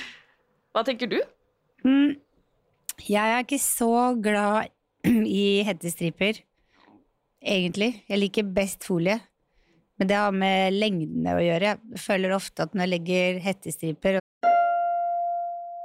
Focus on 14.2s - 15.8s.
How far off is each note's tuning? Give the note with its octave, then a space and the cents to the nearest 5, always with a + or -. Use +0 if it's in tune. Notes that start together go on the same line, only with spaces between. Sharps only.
F5 -10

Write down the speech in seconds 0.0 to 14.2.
Hva tenker du? Mm. Jeg er ikke så glad i hettestriper, egentlig. Jeg liker best folie. Men det har med lengdene å gjøre. Jeg føler ofte at når jeg legger hettestriper,